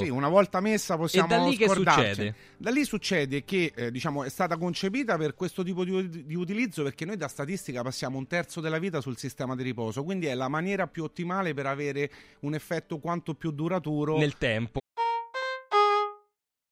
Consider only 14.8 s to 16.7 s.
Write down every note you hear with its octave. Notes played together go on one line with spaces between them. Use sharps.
A#4
C5
G#4